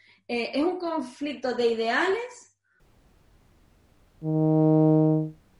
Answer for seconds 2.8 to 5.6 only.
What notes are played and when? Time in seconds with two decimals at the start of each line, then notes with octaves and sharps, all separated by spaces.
4.24 D#3